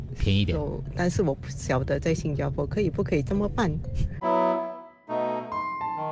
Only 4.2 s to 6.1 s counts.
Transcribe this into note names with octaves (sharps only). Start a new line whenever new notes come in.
F#3 B3 E4 B5
B2 A3 D#4
C6
A5
D#3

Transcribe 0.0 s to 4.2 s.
便宜一点，所但是我不晓得在新加坡可以不可以这么办。